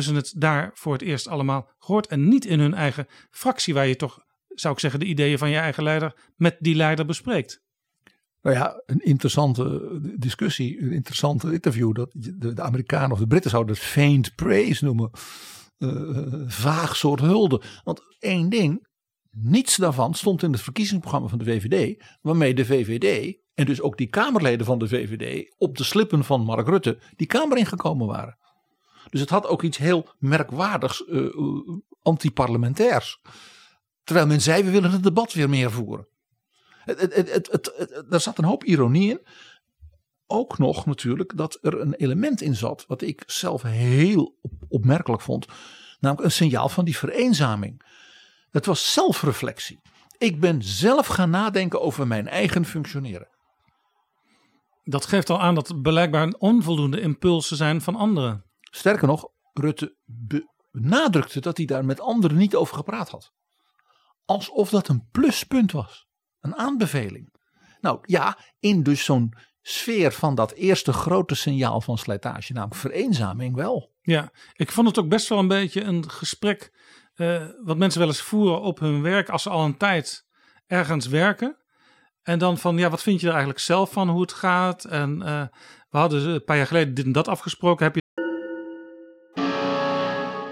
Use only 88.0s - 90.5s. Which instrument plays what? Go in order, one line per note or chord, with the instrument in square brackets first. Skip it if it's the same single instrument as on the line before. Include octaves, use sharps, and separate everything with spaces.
[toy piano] E4 C5
[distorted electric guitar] F#2 B2 [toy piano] C#4 F5 D6 [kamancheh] G#4 C#5 [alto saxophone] A4